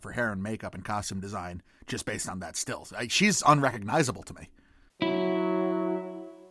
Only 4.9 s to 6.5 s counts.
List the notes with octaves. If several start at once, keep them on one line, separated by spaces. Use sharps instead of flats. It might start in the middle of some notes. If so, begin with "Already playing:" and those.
F#3 E4